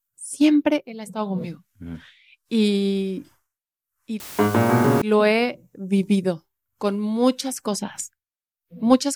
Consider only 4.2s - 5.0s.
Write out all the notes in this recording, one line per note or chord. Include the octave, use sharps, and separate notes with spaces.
G#2
A#2
B2
C#3